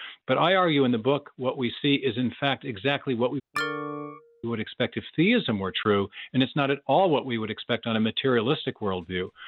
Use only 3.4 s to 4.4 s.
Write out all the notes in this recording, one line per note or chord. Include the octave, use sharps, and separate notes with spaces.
D3 A#4 C#6 D6 F6 A6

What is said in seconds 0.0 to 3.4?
But I argue in the book what we see is in fact exactly what we